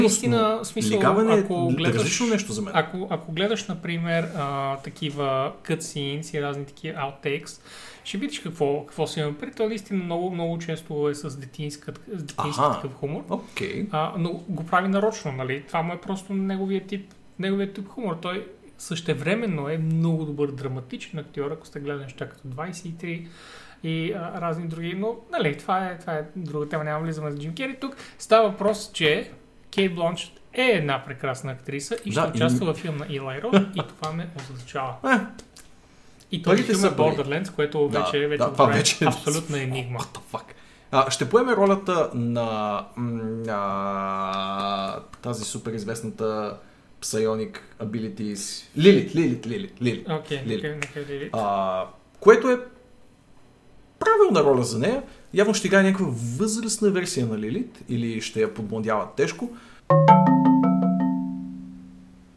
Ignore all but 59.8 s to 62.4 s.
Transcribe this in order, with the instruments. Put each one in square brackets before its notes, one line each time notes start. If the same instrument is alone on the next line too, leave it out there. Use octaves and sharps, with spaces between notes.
[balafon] D#3
F#3 A5
C4
C4
F#3
F#3
C4